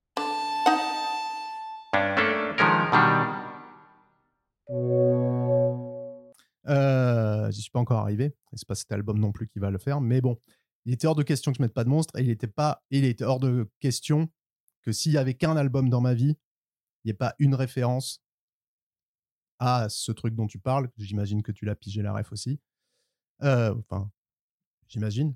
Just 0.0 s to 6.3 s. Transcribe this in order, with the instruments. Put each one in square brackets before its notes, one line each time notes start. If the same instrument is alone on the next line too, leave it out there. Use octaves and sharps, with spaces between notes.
[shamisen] D3 [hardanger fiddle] A5
[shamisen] D#4 F#5
[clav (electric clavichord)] G2 C#4 D4
A3 A#3 C#4 D4 A4
D#3 F3 G#3 C#4 A#4
B2 D#3 G3 D4
[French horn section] B2 C#5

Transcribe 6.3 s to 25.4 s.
Euh, J'y suis pas encore arrivé. Et c'est pas cet album non plus qui va le faire, mais bon, il était hors de question que je mette pas de monstres et il était pas, il était hors de question que s'il y avait qu'un album dans ma vie, il n'y ait pas une référence à ce truc dont tu parles. J'imagine que tu l'as pigé la ref aussi. Euh, Enfin, j'imagine.